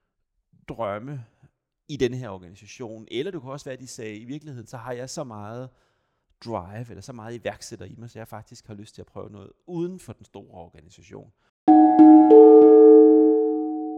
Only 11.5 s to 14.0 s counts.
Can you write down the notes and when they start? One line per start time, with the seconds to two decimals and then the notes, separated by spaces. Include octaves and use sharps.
11.68 D#4 F#5
11.99 D#4
12.31 A4
12.62 D#4